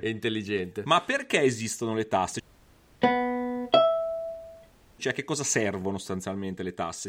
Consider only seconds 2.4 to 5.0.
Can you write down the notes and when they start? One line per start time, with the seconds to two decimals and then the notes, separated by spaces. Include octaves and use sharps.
3.03 B3
3.74 E5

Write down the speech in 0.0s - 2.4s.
e- e intelligente. Ma perché esistono le tasse?